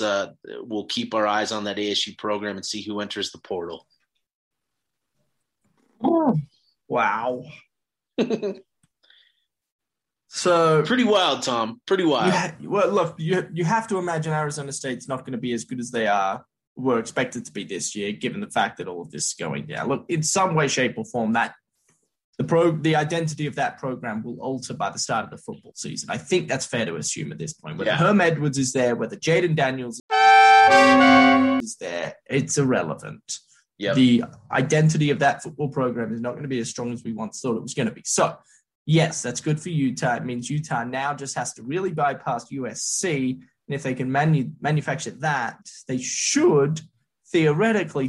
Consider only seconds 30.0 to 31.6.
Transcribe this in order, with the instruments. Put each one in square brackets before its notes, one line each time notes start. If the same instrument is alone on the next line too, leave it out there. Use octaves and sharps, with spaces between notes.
[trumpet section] A4 G5
[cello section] C4 C#5 [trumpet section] G4
[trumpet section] G4 F5 F#5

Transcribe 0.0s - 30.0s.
uh, we'll keep our eyes on that ASU program and see who enters the portal. Wow. So pretty wild, Tom. Pretty wild. Ha- well, look, you you have to imagine Arizona State's not going to be as good as they are were expected to be this year, given the fact that all of this is going down. Look, in some way, shape, or form, that the pro the identity of that program will alter by the start of the football season. I think that's fair to assume at this point. Whether yeah. Herm Edwards is there, whether Jayden Daniels